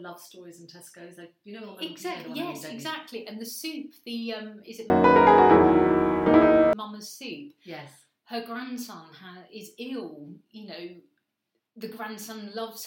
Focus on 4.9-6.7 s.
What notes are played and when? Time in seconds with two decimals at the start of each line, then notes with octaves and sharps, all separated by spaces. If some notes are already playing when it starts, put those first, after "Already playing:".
Already playing: F#2 D#3 F#3 A#3 F#4
5.04 B4
5.16 A#4
5.27 G#4
5.38 F#4
5.49 E2 D#3 F#3 E4
6.26 E2 D#3 A#3 D#4
6.34 E4
6.41 D#4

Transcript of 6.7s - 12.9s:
Mama's soup? Yes. Her grandson ha- is ill. You know, the grandson loves